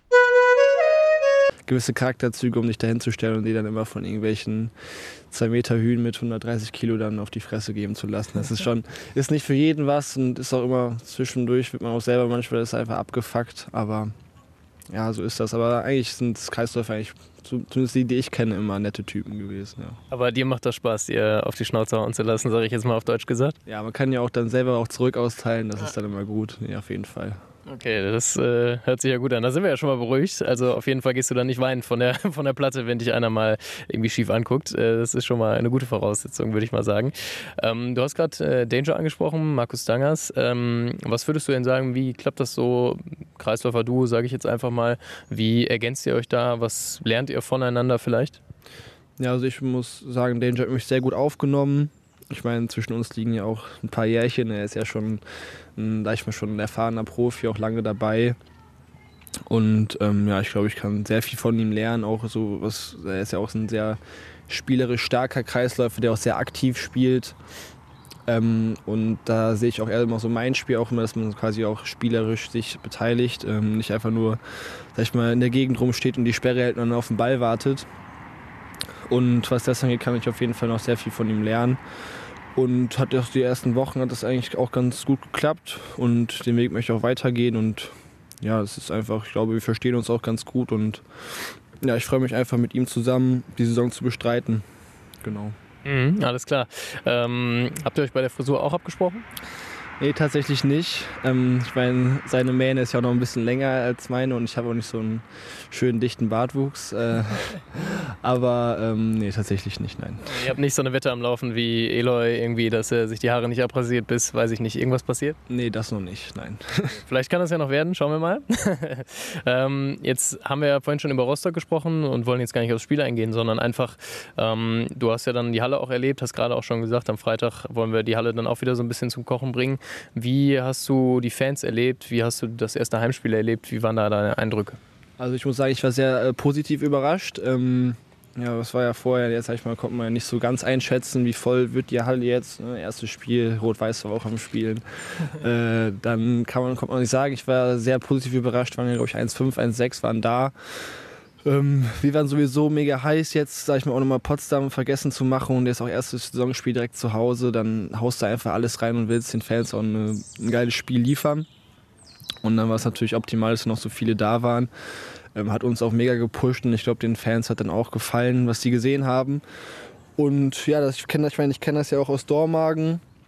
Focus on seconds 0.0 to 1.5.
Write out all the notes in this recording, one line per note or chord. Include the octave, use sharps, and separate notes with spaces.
B4
B4
C#5
F5
D#5
C#5